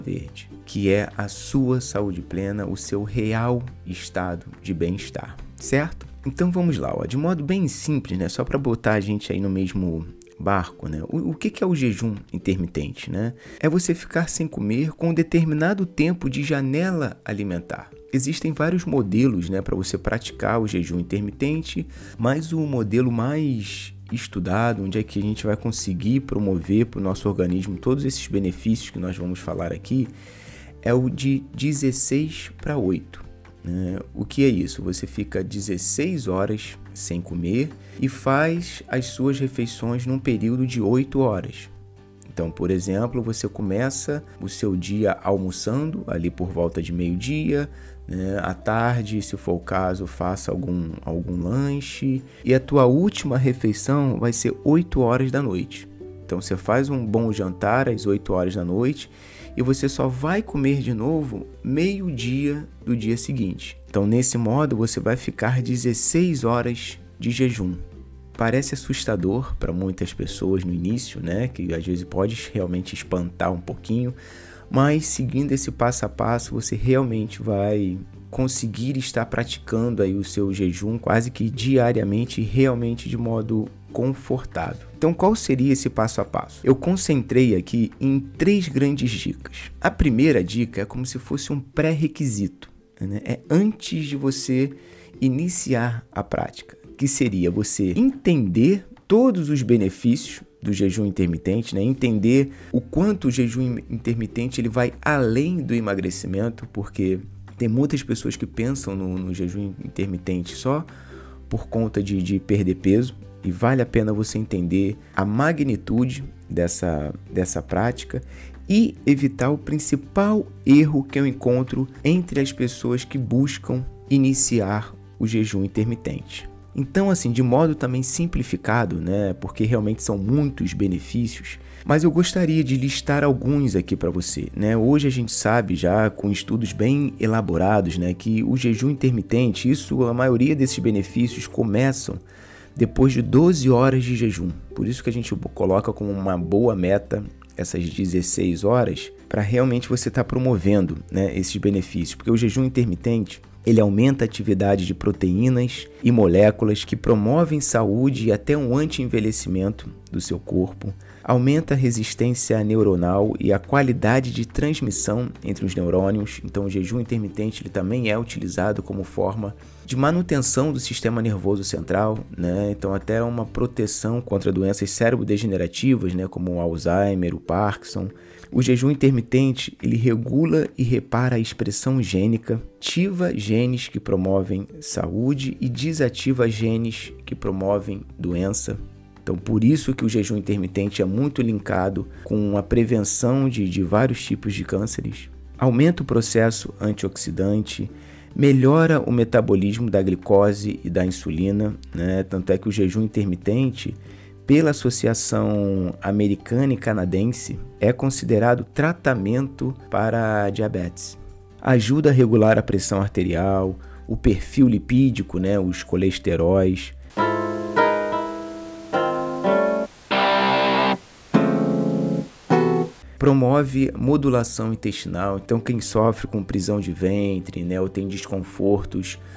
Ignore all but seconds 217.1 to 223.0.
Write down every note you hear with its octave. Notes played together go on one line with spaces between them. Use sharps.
G#2 E4 F4 A4
D#4 G#4 A#4 B4
E4
D#3 C4 F4
G3 A3 C#4
C2 G3
D3 F3 G#3 A3 C4 C#4
C3 E3 B3 F#4 A4